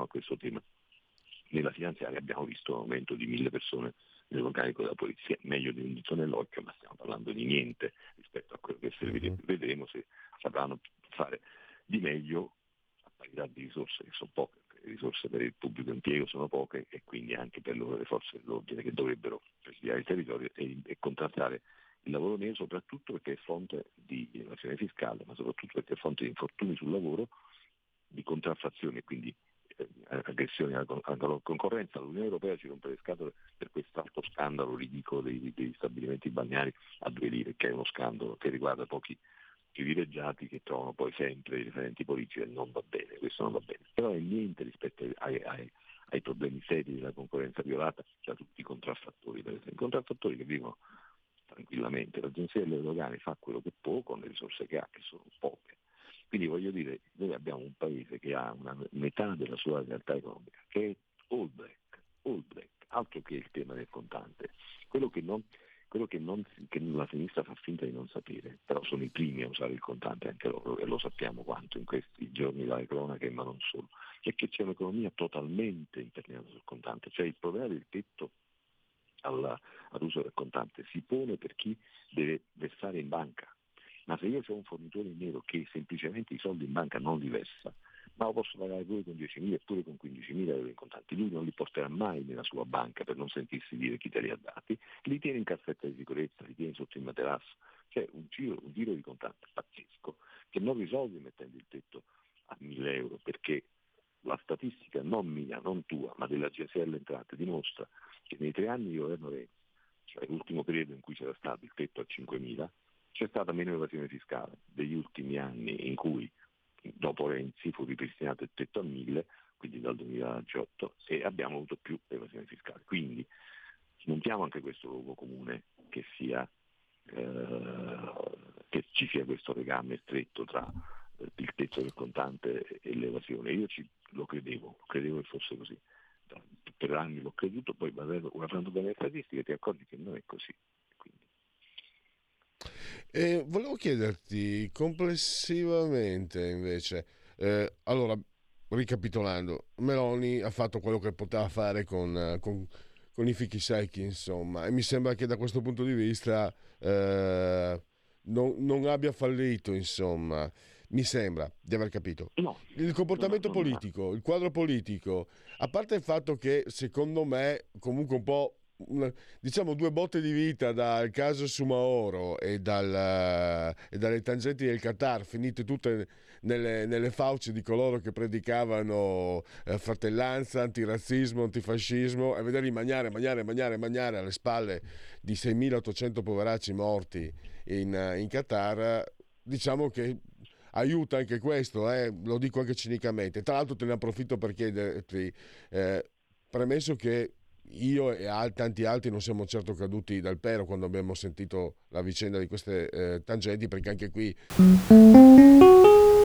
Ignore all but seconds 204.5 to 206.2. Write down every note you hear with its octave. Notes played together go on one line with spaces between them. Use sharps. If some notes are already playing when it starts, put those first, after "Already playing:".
F#3
A3
C4
C#4
F#4
G#4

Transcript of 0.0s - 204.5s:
a questo tema. Nella finanziaria abbiamo visto un aumento di mille persone nell'organico della polizia, meglio di un dito nell'occhio, ma stiamo parlando di niente rispetto a quello che servirà. Mhm. Vedremo se sapranno fare di meglio a parità di risorse che sono poche, le risorse per il pubblico impiego sono poche e quindi anche per loro le forze dell'ordine che dovrebbero presidiare il territorio e, e contrastare il lavoro nero soprattutto perché è fonte di evasione fiscale, ma soprattutto perché è fonte di infortuni sul lavoro, di contraffazione e quindi eh, aggressioni alla, alla, concorrenza. L'Unione Europea ci rompe le scatole per quest'altro scandalo ridicolo dei, degli stabilimenti balneari a due lire, che è uno scandalo che riguarda pochi privilegiati che trovano poi sempre i referenti politici e non va bene, questo non va bene. Però è niente rispetto ai, ai, ai problemi seri della concorrenza violata da tutti i contraffattori, per esempio. I contraffattori che vivono tranquillamente. L'agenzia delle dogane fa quello che può con le risorse che ha, che sono poche. Quindi voglio dire, noi abbiamo un paese che ha una metà della sua realtà economica, che è all black, all black, altro che il tema del contante. Quello che, non, quello che, non, che la sinistra fa finta di non sapere, però sono i primi a usare il contante anche loro e lo sappiamo quanto in questi giorni dalle cronache, ma non solo, è che c'è un'economia totalmente imperniata sul contante, cioè il problema del tetto alla, all'uso del contante si pone per chi deve versare in banca. Ma se io ho un fornitore in nero che semplicemente i soldi in banca non li versa, ma lo posso pagare pure con 10.000 e pure con 15.000 euro in contanti. Lui non li porterà mai nella sua banca per non sentirsi dire chi te li ha dati, li tiene in cassetta di sicurezza, li tiene sotto il materasso. C'è un giro, un giro di contanti pazzesco che non risolve mettendo il tetto a 1.000 euro perché la statistica non mia, non tua, ma dell'Agenzia delle Entrate dimostra che nei tre anni di governo Renzi, cioè l'ultimo periodo in cui c'era stato il tetto a 5.000, c'è stata meno evasione fiscale degli ultimi anni in cui dopo Renzi fu ripristinato il tetto a 1000, quindi dal 2018, e abbiamo avuto più evasione fiscale. Quindi smontiamo anche questo luogo comune che, sia, eh, che ci sia questo legame stretto tra eh, il tetto del contante e l'evasione. Io ci, lo credevo, credevo che fosse così. Per anni l'ho creduto, poi guardando bene le statistiche ti accorgi che non è così. E volevo chiederti complessivamente invece, eh, allora ricapitolando, Meloni ha fatto quello che poteva fare con, con, con i fichi secchi, insomma, e mi sembra che da questo punto di vista eh, non, non, abbia fallito, insomma. Mi sembra di aver capito. No, il comportamento no, no, politico, il quadro politico, a parte il fatto che secondo me comunque un po' diciamo due botte di vita dal caso Sumaoro e, dal, e dalle tangenti del Qatar finite tutte nelle, nelle fauci di coloro che predicavano eh, fratellanza, antirazzismo, antifascismo e vederli mangiare, mangiare, mangiare, mangiare alle spalle di 6.800 poveracci morti in, in Qatar diciamo che aiuta anche questo, eh? lo dico anche cinicamente. Tra l'altro te ne approfitto per chiederti, eh, premesso che io e tanti altri non siamo certo caduti dal pero quando abbiamo sentito la vicenda di queste eh, tangenti, perché anche qui